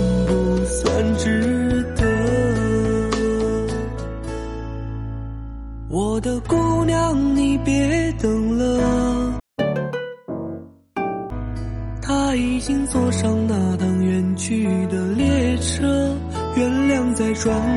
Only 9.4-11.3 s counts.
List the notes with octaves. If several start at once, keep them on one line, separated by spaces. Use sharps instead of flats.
D2 D3 F#3 A3 D5
C5
B4
F#1 F#2 E3
B1 A2 F#3 A3 D4 G4